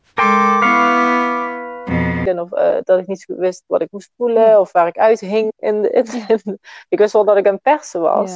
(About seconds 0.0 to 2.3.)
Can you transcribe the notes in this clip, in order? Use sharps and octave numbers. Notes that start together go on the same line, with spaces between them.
G#3 A4 A#4 G5 C6 D6
B3 E4 B4 F5 C#6
F2 B2